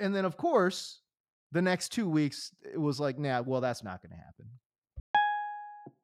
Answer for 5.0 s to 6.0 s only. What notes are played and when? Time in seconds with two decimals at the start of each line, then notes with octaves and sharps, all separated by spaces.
5.15 G#5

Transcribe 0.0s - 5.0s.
And then, of course, the next two weeks, it was like, nah, well, that's not going to happen.